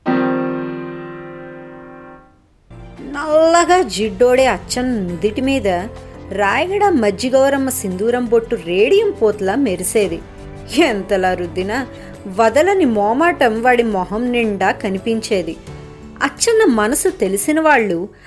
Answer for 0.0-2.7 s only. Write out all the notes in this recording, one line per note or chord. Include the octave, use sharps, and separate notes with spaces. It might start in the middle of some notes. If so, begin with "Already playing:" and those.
D#3 F3 G3 C4 D#4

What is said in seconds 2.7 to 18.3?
నల్లగా జిడ్డోడే అచ్చన్న నుదిటి మీద రాయగడ మజ్జిగౌరమ్మ సింధూరం బొట్టు రేడియం పోతలా మెరిసేది. ఎంతలా రుద్దినా వదలని మోమాటం వాడి మొహం నిండా కనిపించేది. అచ్చన్న మనసు తెలిసిన వాళ్ళు